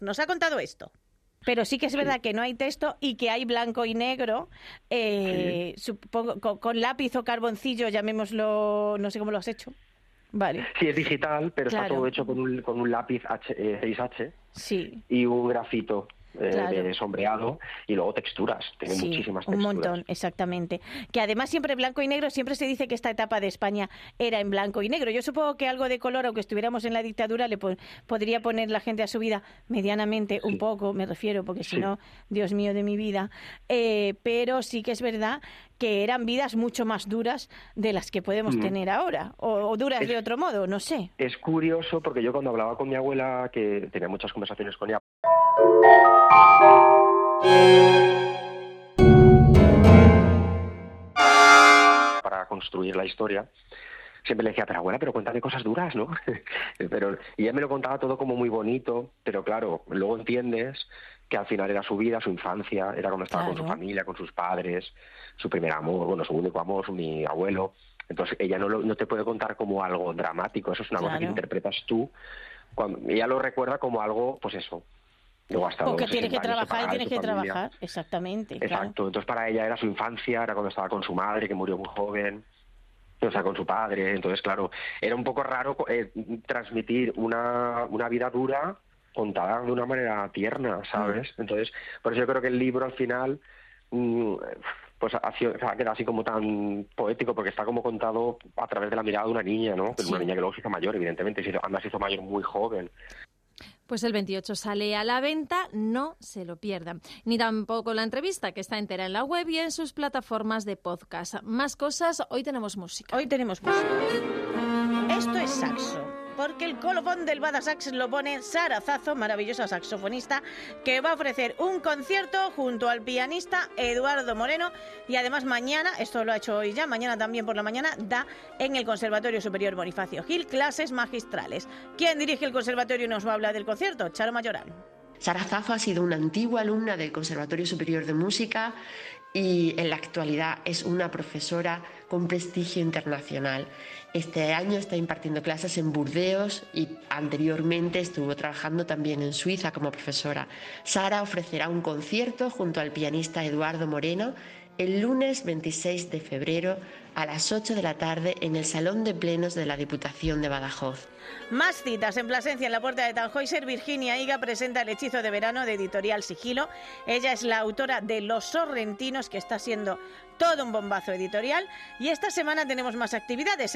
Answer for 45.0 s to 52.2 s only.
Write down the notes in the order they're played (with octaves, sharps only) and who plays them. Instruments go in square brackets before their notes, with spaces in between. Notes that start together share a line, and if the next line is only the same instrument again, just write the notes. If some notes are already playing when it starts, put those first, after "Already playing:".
[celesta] E5 B5
F4 F#4 A4 C#5
E5 F5 G5 A#5 A#6
D#6
G5 A5 C6 D6 D#6 D7
F4 G4 D#5 G5 A#5 C6
[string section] C3 C5 C#5 [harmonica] F#3 [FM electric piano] F#4 [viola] G5 G#5
[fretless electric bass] F1 D2 A#2 [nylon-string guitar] F#4
[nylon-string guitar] E2 G#2 [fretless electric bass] D3 G#3
[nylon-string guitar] F2 A#2 F3 [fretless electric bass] A3
[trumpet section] C4 D4 G#4 F5 D6